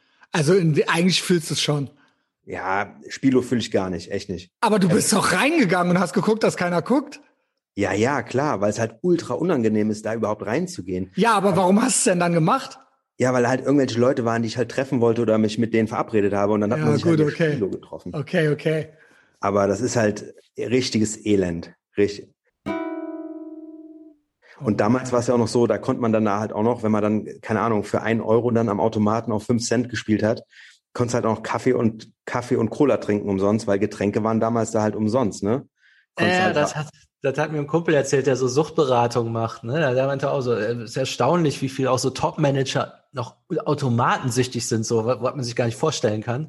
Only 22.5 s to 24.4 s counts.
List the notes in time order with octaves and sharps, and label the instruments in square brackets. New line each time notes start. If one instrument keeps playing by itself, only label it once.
[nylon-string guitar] D#4 E4 F#4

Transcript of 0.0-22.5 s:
also in, eigentlich fühlst du es schon. ja, Spilo fühle ich gar nicht, echt nicht. Aber du bist doch reingegangen und hast geguckt, dass keiner guckt. Ja, ja, klar, weil es halt ultra unangenehm ist, da überhaupt reinzugehen. Ja, aber warum hast du es denn dann gemacht? Ja, weil halt irgendwelche Leute waren, die ich halt treffen wollte oder mich mit denen verabredet habe und dann hat Ja, man sich gut, halt okay. Spilo getroffen. Okay, okay. Aber das ist halt richtiges Elend. Richtig.